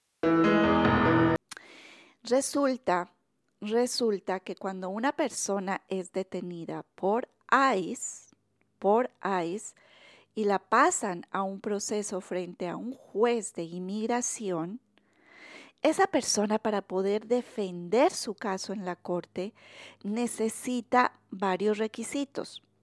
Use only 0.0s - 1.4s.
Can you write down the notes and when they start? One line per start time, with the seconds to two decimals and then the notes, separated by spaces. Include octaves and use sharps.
0.23 E3
0.44 G#3
0.64 E2
0.85 E1
1.05 E3